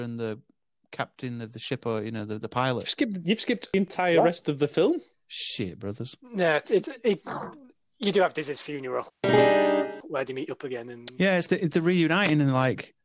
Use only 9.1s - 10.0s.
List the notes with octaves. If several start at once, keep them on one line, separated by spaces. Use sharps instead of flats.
G3 D4 D#4 G#4